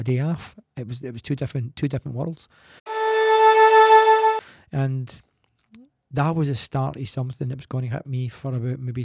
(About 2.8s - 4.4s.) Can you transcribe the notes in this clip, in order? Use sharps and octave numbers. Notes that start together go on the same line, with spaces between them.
A4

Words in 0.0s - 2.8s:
a day off. It was it was two different two different worlds.